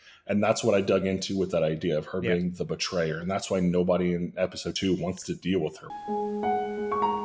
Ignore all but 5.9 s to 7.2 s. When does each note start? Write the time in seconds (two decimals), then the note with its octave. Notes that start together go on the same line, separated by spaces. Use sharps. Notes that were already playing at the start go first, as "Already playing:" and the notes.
Already playing: G#5
6.08 G#3
6.43 G#3 F#5
6.77 G#3
6.91 C#6
7.02 A#5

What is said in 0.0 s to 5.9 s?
and that's what I dug into with that idea of her Yeah. being the betrayer, and that's why nobody in episode two wants to deal with her